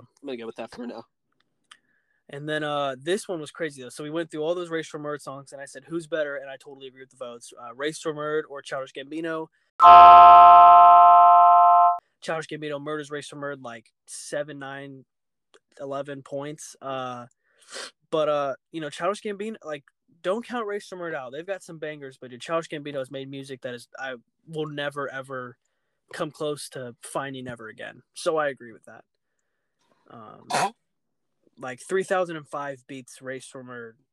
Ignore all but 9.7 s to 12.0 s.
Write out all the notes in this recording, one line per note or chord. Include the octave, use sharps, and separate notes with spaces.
F5 A5 C6 D#6 E6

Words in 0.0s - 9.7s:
I'm gonna go with that for now. And then uh, this one was crazy though. So we went through all those Rae Sremmurd songs, and I said, "Who's better?" And I totally agree with the votes. Uh, Rae Sremmurd or Childish Gambino.